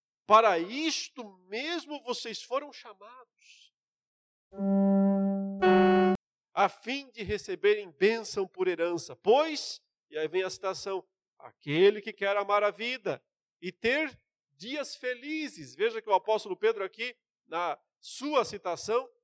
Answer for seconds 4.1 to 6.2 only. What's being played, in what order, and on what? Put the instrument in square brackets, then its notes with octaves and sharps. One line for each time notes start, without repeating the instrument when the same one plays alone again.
[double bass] G3
[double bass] G3 [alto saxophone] F#4